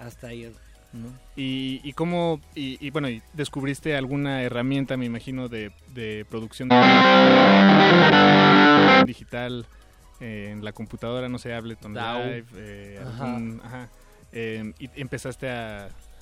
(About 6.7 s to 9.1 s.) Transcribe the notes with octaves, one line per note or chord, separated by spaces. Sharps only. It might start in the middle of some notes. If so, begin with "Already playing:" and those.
Already playing: B2
G3 C4 C5
G3
G2
G3
D#3
G3 G4
G2 F3 F4
D#3 D#4
G2 D3 D4
G3
D3
G2
C4